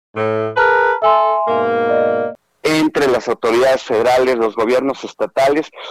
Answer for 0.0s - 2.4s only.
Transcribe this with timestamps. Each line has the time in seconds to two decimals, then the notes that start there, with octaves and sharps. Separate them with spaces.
0.15 A2
0.57 G#4 A#4 B4 A5 A#5 F6
1.02 A4 E5 G#5 C6
1.48 G#2 B2 A#3
1.89 D5 D#5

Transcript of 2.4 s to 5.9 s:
entre las autoridades federales, los gobiernos estatales